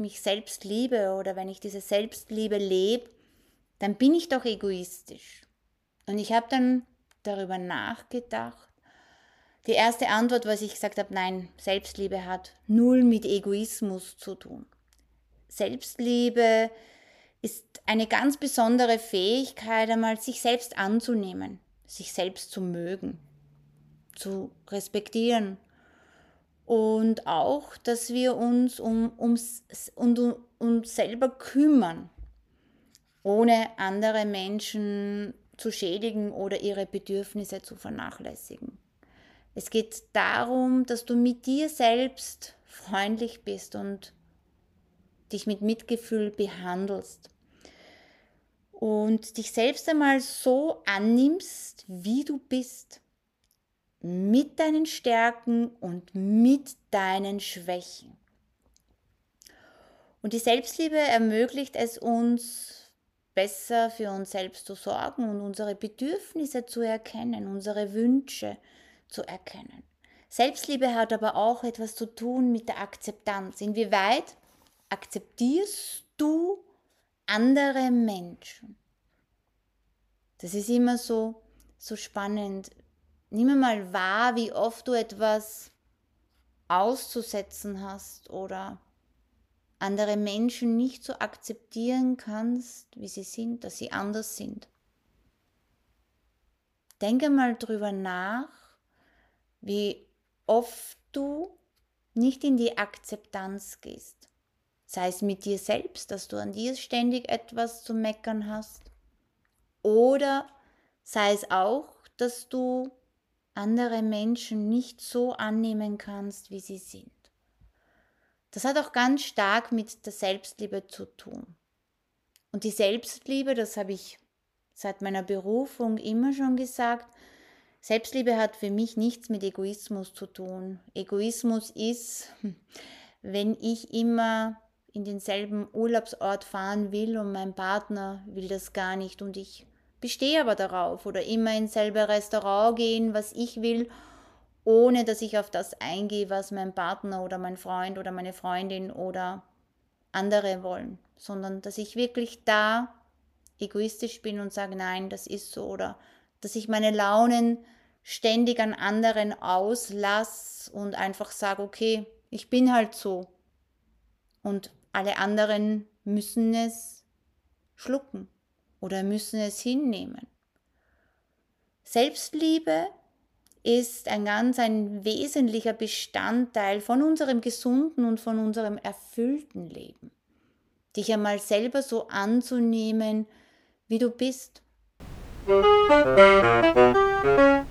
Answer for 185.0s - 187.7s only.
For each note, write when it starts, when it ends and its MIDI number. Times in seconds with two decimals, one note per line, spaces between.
185.48 185.61 55
185.63 185.89 68
185.90 186.01 62
186.04 186.16 48
186.17 186.42 55
186.42 186.60 46
186.62 186.71 64
186.76 186.90 47
186.94 187.19 67
187.23 187.35 49
187.37 187.57 61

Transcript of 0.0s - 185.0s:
mich selbst liebe oder wenn ich diese Selbstliebe lebe, dann bin ich doch egoistisch. Und ich habe dann darüber nachgedacht. Die erste Antwort, was ich gesagt habe, nein, Selbstliebe hat null mit Egoismus zu tun. Selbstliebe ist eine ganz besondere Fähigkeit, einmal sich selbst anzunehmen, sich selbst zu mögen zu respektieren. Und auch, dass wir uns um, ums, um, um uns selber kümmern, ohne andere Menschen zu schädigen oder ihre Bedürfnisse zu vernachlässigen. Es geht darum, dass du mit dir selbst freundlich bist und dich mit Mitgefühl behandelst und dich selbst einmal so annimmst, wie du bist mit deinen Stärken und mit deinen Schwächen. Und die Selbstliebe ermöglicht es uns, besser für uns selbst zu sorgen und unsere Bedürfnisse zu erkennen, unsere Wünsche zu erkennen. Selbstliebe hat aber auch etwas zu tun mit der Akzeptanz. Inwieweit akzeptierst du andere Menschen? Das ist immer so, so spannend. Nimm mal wahr, wie oft du etwas auszusetzen hast oder andere Menschen nicht so akzeptieren kannst, wie sie sind, dass sie anders sind. Denke mal drüber nach, wie oft du nicht in die Akzeptanz gehst. Sei es mit dir selbst, dass du an dir ständig etwas zu meckern hast. Oder sei es auch, dass du andere Menschen nicht so annehmen kannst, wie sie sind. Das hat auch ganz stark mit der Selbstliebe zu tun. Und die Selbstliebe, das habe ich seit meiner Berufung immer schon gesagt, Selbstliebe hat für mich nichts mit Egoismus zu tun. Egoismus ist, wenn ich immer in denselben Urlaubsort fahren will und mein Partner will das gar nicht und ich bestehe aber darauf oder immer ins selbe Restaurant gehen, was ich will, ohne dass ich auf das eingehe, was mein Partner oder mein Freund oder meine Freundin oder andere wollen, sondern dass ich wirklich da egoistisch bin und sage, nein, das ist so. Oder dass ich meine Launen ständig an anderen auslasse und einfach sage, okay, ich bin halt so. Und alle anderen müssen es schlucken oder müssen es hinnehmen. Selbstliebe ist ein ganz ein wesentlicher Bestandteil von unserem gesunden und von unserem erfüllten Leben. Dich einmal selber so anzunehmen, wie du bist,